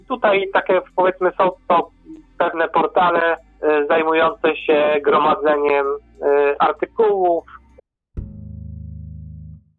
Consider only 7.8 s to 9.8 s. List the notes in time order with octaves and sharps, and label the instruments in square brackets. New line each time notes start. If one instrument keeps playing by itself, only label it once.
[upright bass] D#2 G#2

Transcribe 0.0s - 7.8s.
Tutaj takie powiedzmy są to pewne portale zajmujące się gromadzeniem artykułów,